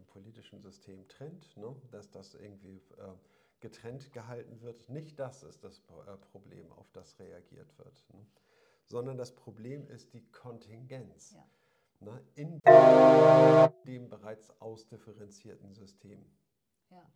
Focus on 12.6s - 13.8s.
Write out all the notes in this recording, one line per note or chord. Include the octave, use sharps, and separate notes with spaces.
C3 D#3 F#4 E5 F5